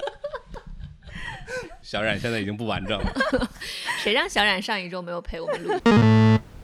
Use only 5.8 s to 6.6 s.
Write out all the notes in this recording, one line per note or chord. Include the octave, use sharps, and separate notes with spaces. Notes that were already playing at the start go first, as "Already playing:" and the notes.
A#3
G#3
A#2
A2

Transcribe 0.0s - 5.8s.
小冉现在已经不完整了。谁让小冉上一周没有陪我们录音？